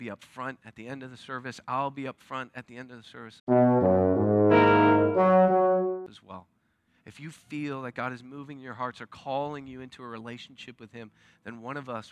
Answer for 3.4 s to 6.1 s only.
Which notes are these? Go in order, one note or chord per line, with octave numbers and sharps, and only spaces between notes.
B2
F#2
G#2
D#3 A#3 E4 A#4
F#3
F#3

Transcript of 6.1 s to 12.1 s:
as well. If you feel that God is moving your hearts or calling you into a relationship with Him, then one of us